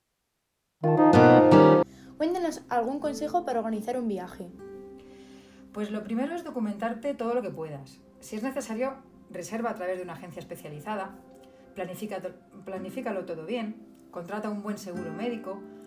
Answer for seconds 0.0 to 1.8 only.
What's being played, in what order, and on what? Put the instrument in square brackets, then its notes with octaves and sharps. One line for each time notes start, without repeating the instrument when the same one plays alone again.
[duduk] D#3 [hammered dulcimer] F4 A5
[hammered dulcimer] F3 [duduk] D#4
[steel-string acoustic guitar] B2 A#3 B3 [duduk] D#4
[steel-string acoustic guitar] D#3 G3 C#4 [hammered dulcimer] A#5 D6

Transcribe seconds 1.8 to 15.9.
Cuéntanos algún consejo para organizar un viaje. Pues lo primero es documentarte todo lo que puedas. Si es necesario, reserva a través de una agencia especializada, planifícalo todo bien, contrata un buen seguro médico,